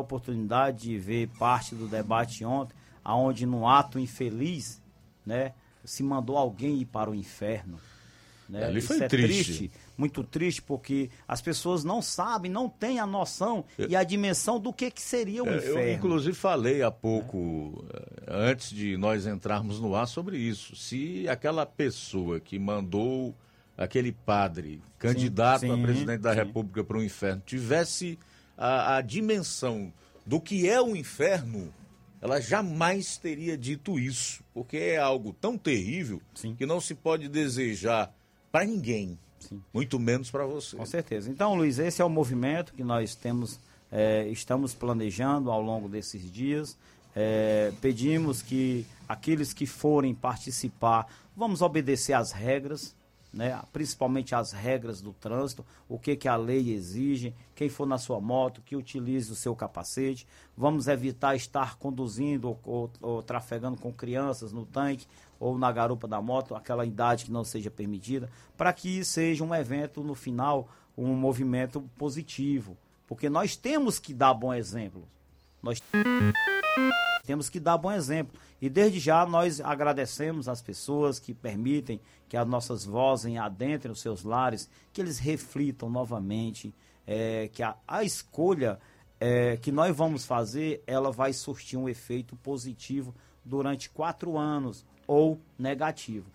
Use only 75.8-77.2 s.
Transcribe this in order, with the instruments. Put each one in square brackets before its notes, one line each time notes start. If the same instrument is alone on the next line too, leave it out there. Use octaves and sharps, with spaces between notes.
[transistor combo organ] G#3
B3
G#2
A5
G4
D#5
C4
F5
F5